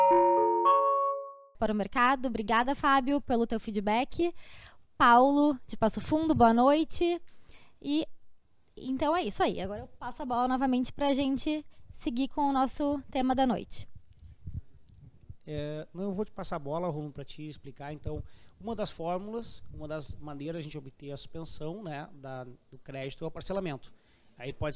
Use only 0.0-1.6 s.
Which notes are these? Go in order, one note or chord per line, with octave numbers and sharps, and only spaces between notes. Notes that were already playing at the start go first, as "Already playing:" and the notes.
Already playing: C#5 A#5
F4
A4
C#5 C#6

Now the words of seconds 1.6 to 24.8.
para o mercado. Obrigada, Fábio, pelo teu feedback. Paulo, de Passo Fundo, boa noite. E então é isso aí. Agora eu passo a bola novamente para a gente seguir com o nosso tema da noite. É, não, vou te passar a bola, Romulo, para te explicar. Então, uma das fórmulas, uma das maneiras de a gente obter a suspensão né, da, do crédito é o parcelamento. Aí pode